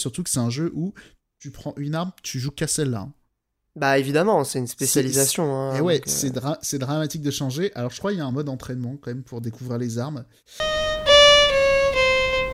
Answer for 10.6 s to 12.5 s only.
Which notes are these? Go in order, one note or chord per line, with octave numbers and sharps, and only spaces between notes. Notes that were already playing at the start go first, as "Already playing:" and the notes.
Already playing: D#5
D5
C#5
C5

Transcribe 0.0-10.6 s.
Surtout que c'est un jeu où tu prends une arme, tu joues qu'à celle-là. Hein. Bah évidemment, c'est une spécialisation. et eh ouais, euh, c'est dramatique de changer. Alors je crois qu'il y a un mode entraînement quand même pour découvrir les armes.